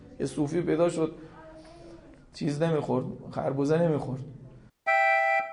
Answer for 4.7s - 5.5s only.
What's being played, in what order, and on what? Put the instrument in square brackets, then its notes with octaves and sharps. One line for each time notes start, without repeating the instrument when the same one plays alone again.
[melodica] E5 G5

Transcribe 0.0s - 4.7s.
یه صوفی پیدا شد چیز نمی‌خورد خربوزه نمی‌خورد.